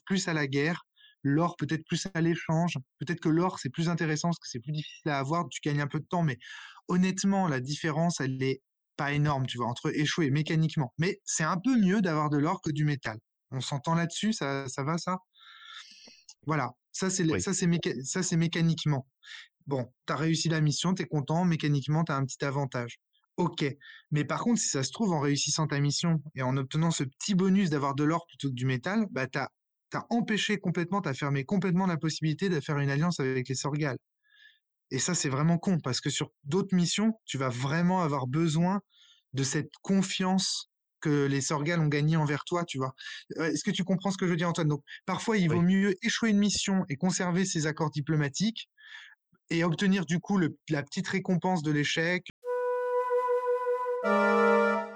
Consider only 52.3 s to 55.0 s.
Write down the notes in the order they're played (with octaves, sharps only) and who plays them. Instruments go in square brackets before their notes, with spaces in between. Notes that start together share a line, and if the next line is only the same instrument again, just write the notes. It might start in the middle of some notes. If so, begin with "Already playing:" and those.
[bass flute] B4
[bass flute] G#3 [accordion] A#4 D5 E5